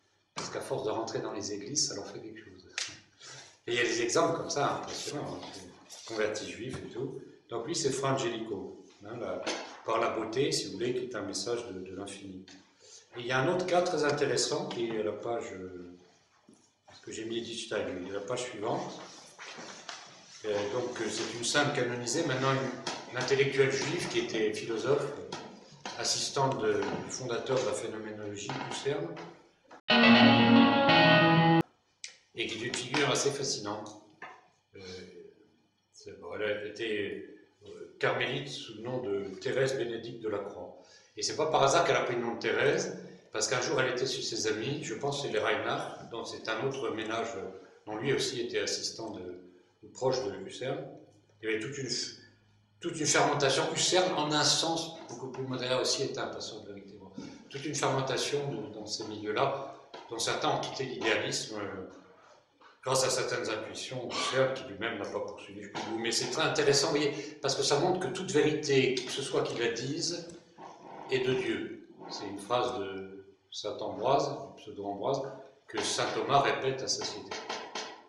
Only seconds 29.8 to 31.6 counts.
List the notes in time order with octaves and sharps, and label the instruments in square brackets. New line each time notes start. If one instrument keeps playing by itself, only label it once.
[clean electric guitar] A#3 D#5 F#5
C#5 E5
A#2
D#5 F#5
C#4
A#3
C#4
C#4
E3 D#5 F#5
E3
E3
E3